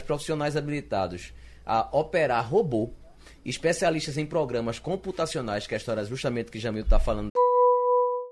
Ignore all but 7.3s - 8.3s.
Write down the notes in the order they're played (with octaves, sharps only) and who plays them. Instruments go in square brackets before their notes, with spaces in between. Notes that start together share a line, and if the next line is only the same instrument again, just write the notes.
[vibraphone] B4 B5